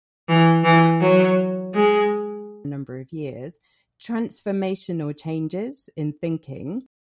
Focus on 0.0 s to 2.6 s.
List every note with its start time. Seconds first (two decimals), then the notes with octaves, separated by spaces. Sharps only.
0.29 E3
0.64 E3
1.01 F#3
1.74 G#3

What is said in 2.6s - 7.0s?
number of years, transformational changes in thinking